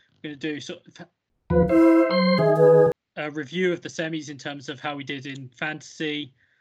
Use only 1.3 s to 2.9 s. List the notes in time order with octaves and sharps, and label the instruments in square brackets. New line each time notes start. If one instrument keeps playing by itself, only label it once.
[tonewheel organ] D#2 F3 B4
[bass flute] E4 [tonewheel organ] C5 E5
[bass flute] F#3 [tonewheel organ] C5 C6
[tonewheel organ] D#3 G#4 [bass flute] E5
[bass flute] B4